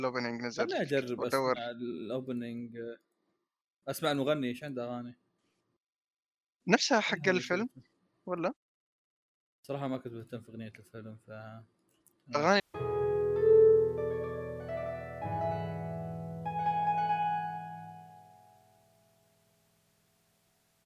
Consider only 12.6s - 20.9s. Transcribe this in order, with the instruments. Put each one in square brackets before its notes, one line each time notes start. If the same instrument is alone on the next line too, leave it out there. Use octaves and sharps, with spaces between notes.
[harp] E2 B2 G#4
A4
D5
C#5
D5
F#5
E5
D5
E5
G#2 E3 G#5
F#5
E5
F#5
G#5
F#5
G#5
G#5
F#5
G#5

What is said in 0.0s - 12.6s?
opening نزل خليني أجرب أسمع ال opening. أسمع المغني إيش عنده أغاني؟ نفسها حق الفيلم ولا؟ صراحة ما كنت مهتم في أغنية الفيلم ف أغاني